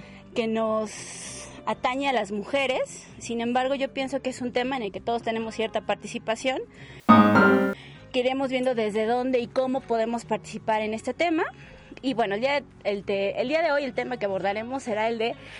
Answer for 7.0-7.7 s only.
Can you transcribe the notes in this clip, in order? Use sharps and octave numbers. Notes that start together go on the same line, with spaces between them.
G#2 D#6
G3 C4 F6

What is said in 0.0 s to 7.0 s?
que nos atañe a las mujeres. Sin embargo, yo pienso que es un tema en el que todos tenemos cierta participación.